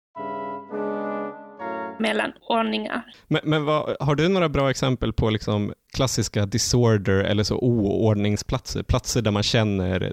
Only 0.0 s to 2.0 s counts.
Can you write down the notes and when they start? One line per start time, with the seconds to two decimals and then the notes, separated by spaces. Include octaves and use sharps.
0.16 G2 C#3 E5 F5 B5
0.71 C#3 G#3 B3 D4
1.59 F#2 A2 C#5 F5 A#5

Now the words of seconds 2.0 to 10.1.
mellan ordningar. Men, men vad, har du några bra exempel på liksom klassiska disorder eller så oordningsplatser? Platser där man känner